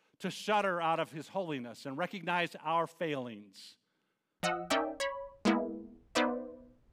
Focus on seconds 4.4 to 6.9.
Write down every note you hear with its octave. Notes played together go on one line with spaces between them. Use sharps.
F3 D#5 F#5 E6
C#4 D#4 A#4 D5 E5 G5
C#5 B5
G#3 A#3 B3 E4
B3 D#4 B4 C5 D5 E5